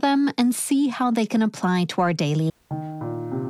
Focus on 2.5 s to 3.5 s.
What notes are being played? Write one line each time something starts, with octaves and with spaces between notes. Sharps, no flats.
D#3
A#2
C3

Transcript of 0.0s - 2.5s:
them and see how they can apply to our daily